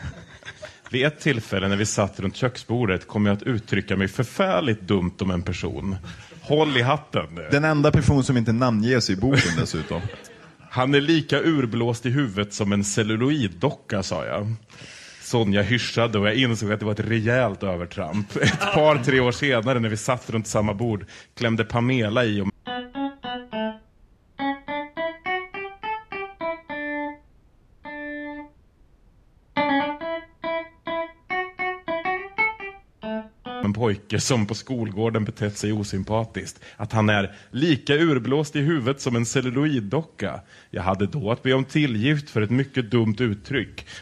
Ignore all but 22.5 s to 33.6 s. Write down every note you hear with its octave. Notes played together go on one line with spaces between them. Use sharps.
B3
C#4
B3
A3
C#4
D4
E4
F#4
G4
A4
G4
E4
D4
D4
D4
C#4
D4
E4
E4
E4
F#4
F#4
E4
F#4
G4
A4
G4
A3
B3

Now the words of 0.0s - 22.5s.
Vid ett tillfälle när vi satt runt köksbordet kom jag att uttrycka mig förfärligt dumt om en person. Håll i hatten. Den enda person som inte namnges i boken dessutom. Han är lika urblåst i huvudet som en celluloiddocka, sa jag. Sonja hyschade och jag insåg att det var ett rejält övertramp. Ett par, tre år senare när vi satt runt samma bord klämde Pamela i om